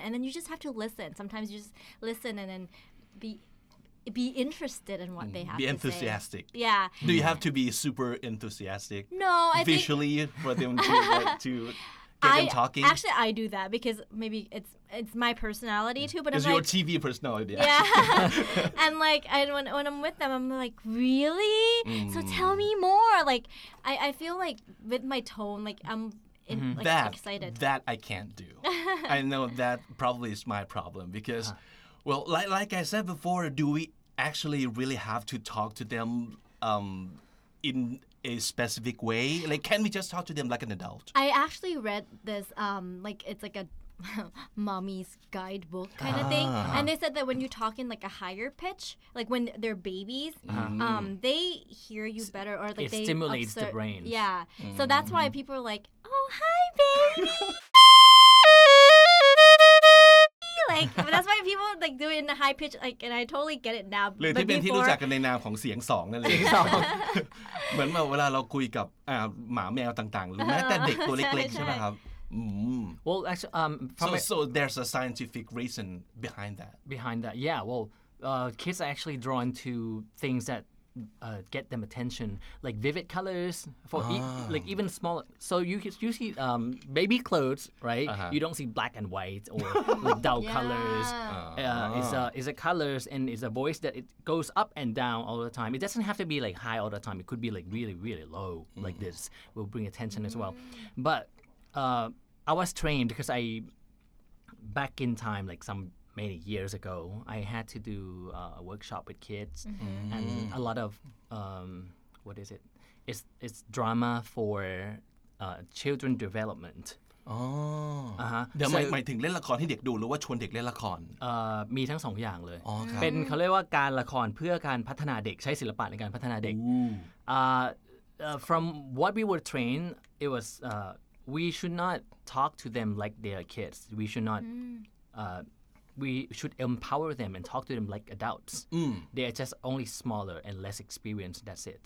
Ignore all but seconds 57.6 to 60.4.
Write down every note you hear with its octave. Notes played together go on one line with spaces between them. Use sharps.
C6
D#5
C#5
D#5
F5
C#5
D#5
D#5
D#5